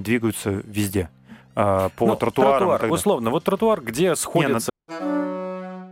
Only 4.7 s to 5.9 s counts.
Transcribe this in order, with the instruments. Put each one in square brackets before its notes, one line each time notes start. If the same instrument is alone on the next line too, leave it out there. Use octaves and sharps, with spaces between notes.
[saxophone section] E3
[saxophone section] F#3 [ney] D4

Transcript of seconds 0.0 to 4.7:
двигаются везде а, по ну, тротуарам. Тротуар, условно, вот тротуар, где сходятся